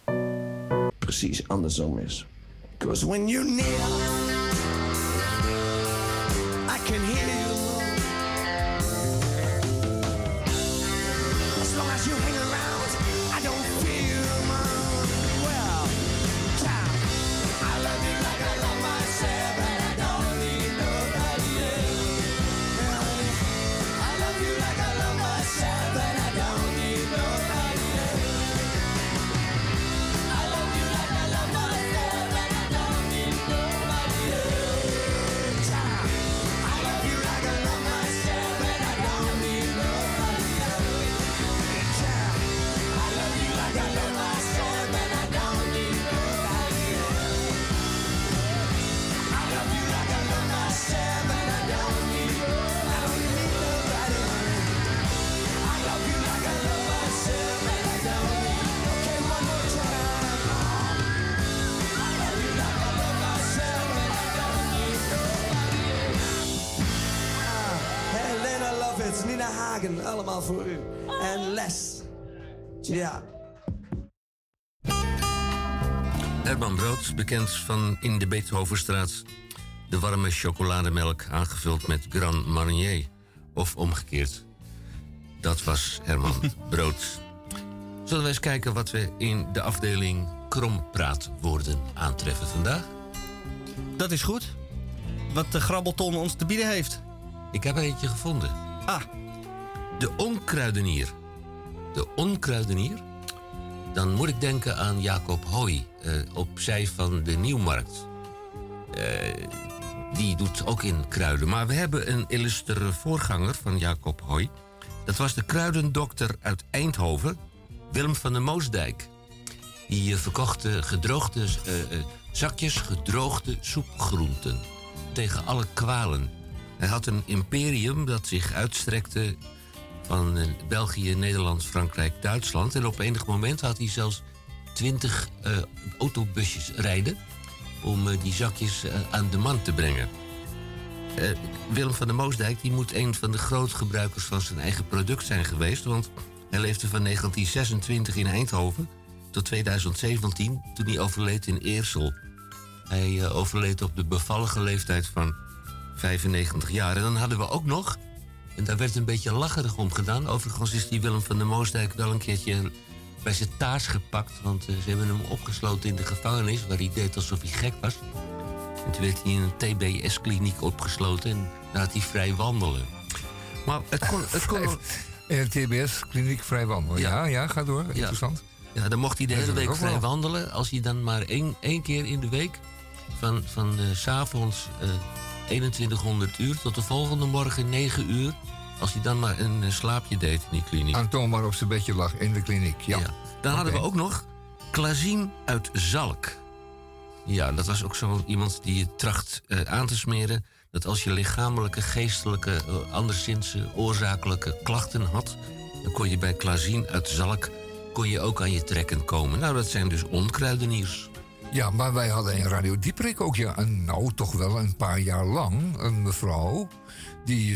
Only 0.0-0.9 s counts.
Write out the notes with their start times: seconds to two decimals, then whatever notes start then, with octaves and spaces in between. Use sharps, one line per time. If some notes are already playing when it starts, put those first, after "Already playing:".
0.08 B2 F#3 B3 D5
0.71 B2 F#3 B3 B4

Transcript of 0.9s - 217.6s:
precies andersom is. Cause when you're near, bekend van in de Beethovenstraat. De warme chocolademelk aangevuld met Grand Marnier. Of omgekeerd. Dat was Herman Brood. Zullen we eens kijken wat we in de afdeling krompraatwoorden aantreffen vandaag? Dat is goed. Wat de grabbelton ons te bieden heeft. Ik heb er eentje gevonden. Ah, De onkruidenier. De onkruidenier? Dan moet ik denken aan Jacob Hoy, eh, opzij van de Nieuwmarkt. Eh, die doet ook in kruiden. Maar we hebben een illustere voorganger van Jacob Hoy. Dat was de kruidendokter uit Eindhoven, Willem van der Moosdijk. Die eh, verkocht gedroogde zakjes gedroogde soepgroenten. Tegen alle kwalen. Hij had een imperium dat zich uitstrekte van eh, België, Nederland, Frankrijk, Duitsland. En op enig moment had hij zelfs twintig eh, autobusjes rijden om eh, die zakjes aan de man te brengen. Willem van der Moosdijk die moet een van de grootgebruikers van zijn eigen product zijn geweest. Want hij leefde van 1926 in Eindhoven tot 2017, toen hij overleed in Eersel. Hij overleed op de bevallige leeftijd van 95 jaar. En dan hadden we ook nog, en daar werd een beetje lacherig om gedaan. Overigens is die Willem van der Moosdijk wel een keertje bij zijn taars gepakt. Want eh, ze hebben hem opgesloten in de gevangenis, waar hij deed alsof hij gek was. En toen werd hij in een TBS-kliniek opgesloten en had hij vrij wandelen. Maar het kon, het kon, In het TBS, kliniek vrij wandelen. Ja, Ja. ja, ga door. Interessant. Ja, dan mocht hij de hele week vrij wel. wandelen. Als hij dan maar één, één keer in de week van, van eh, s s'avonds eh 2100 uur tot de volgende morgen 9 uur. Als hij dan maar een slaapje deed in die kliniek. Aantoonbaar op zijn bedje lag in de kliniek. Ja. Dan hadden we ook nog Klazien uit Zalk. Ja, dat was ook zo iemand die je tracht eh, aan te smeren... dat als je lichamelijke, geestelijke, eh, anderszins oorzakelijke klachten had... dan kon je bij Klazien uit Zalk kon je ook aan je trekken komen. Nou, dat zijn dus onkruideniers. Ja, maar wij hadden in Radio Dieprik ook, ja, nou toch wel een paar jaar lang, een mevrouw die